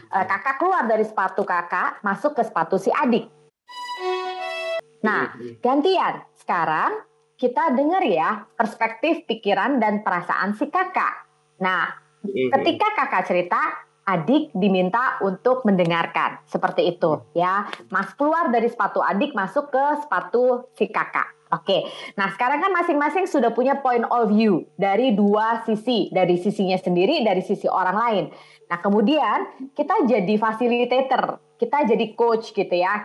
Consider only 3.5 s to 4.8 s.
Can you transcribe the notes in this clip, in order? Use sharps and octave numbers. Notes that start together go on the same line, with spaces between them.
B5
F#4
E5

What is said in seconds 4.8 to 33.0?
Nah, gantian. Sekarang kita dengar ya perspektif, pikiran, dan perasaan si kakak. Nah, ketika kakak cerita, adik diminta untuk mendengarkan. Seperti itu ya. Mas keluar dari sepatu adik, masuk ke sepatu si kakak. Oke, nah sekarang kan masing-masing sudah punya point of view dari dua sisi, dari sisinya sendiri, dari sisi orang lain. Nah kemudian kita jadi facilitator, kita jadi coach gitu ya.